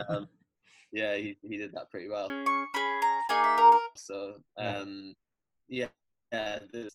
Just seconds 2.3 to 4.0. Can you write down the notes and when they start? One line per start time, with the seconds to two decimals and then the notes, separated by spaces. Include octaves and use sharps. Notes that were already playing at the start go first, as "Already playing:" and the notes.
Already playing: C#4 G#4
2.46 C#6
2.74 C#4 G#4 B5
3.02 A#5
3.29 A#3 D#4 G#4 G#5
3.44 E5
3.58 A#4
3.72 A#4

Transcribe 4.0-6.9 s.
So um, yeah, yeah,